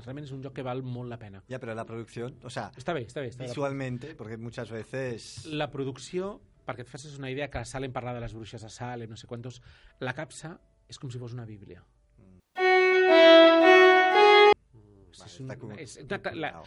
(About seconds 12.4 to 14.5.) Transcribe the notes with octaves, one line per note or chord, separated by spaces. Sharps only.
F#4
E4
F#4
G#4